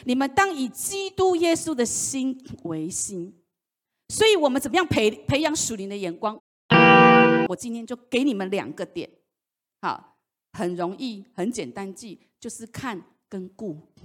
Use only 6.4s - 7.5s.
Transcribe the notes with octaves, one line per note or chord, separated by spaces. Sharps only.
D#3 F3 A#3 E4 G4 B4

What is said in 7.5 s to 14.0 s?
我今天就给你们两个点，好，很容易，很简单记，就是看跟顾。